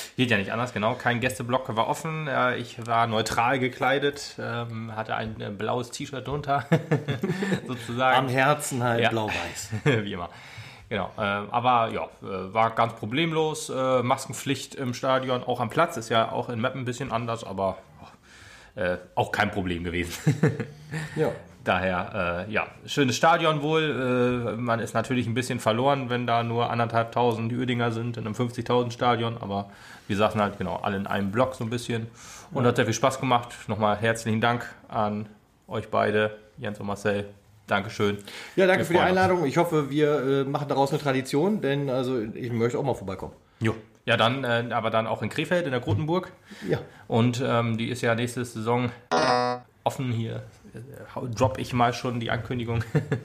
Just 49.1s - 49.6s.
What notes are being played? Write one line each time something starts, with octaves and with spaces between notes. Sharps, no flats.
E2
D#3
C3
B2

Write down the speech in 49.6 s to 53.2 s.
offen hier. Äh, drop ich mal schon die Ankündigung,